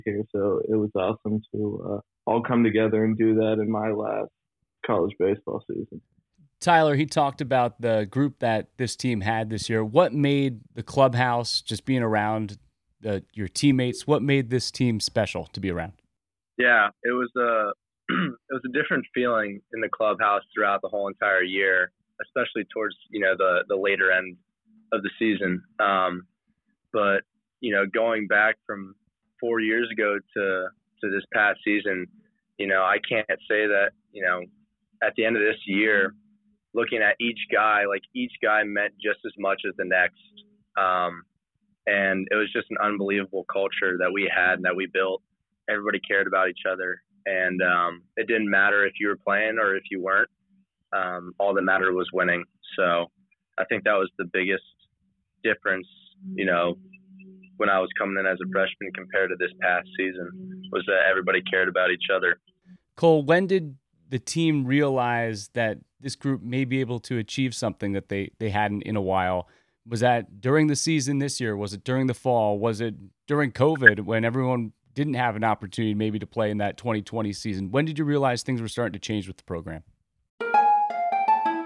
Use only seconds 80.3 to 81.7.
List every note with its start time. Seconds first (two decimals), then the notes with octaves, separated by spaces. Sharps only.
80.40 A#4
80.54 G#5
80.90 F5
81.12 G5
81.28 A5
81.45 E4